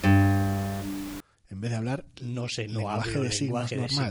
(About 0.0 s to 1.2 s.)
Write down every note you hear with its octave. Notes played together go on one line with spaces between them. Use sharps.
G2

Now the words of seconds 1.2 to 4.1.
En vez de hablar No sé, no lenguaje hablo de signos lenguaje de normal.